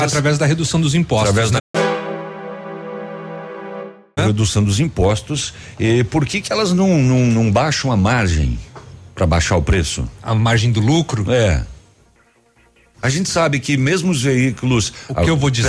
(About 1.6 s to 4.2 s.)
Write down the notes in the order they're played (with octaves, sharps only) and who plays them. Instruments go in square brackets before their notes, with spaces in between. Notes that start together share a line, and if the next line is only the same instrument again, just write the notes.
[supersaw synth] E3 G3 G#3 G4 B4 C#5